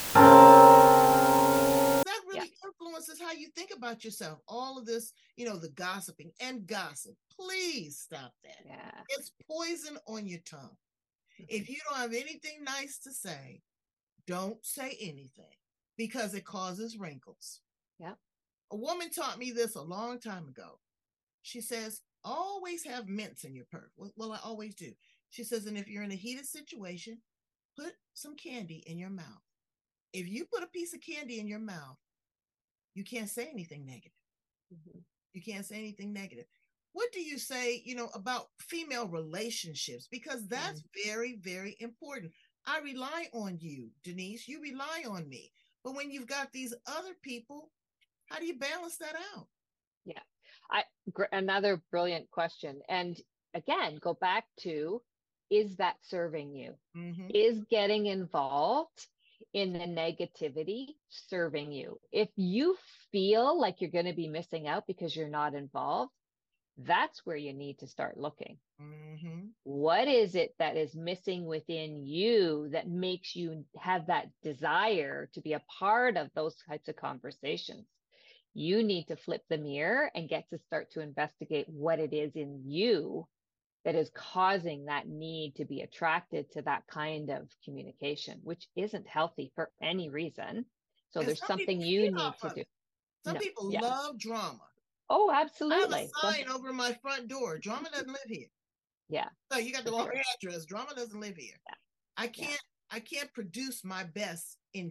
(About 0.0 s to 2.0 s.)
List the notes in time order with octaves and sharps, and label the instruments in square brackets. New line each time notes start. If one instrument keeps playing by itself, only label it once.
[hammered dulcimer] C#3 C4 A#4 A5